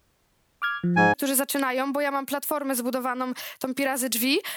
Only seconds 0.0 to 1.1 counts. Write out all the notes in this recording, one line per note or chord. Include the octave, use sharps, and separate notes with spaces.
D6 F6 G#6
F3
G#2 G#5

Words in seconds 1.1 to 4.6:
którzy zaczynają, bo ja mam platformę zbudowaną, tą Pirazy Drzwi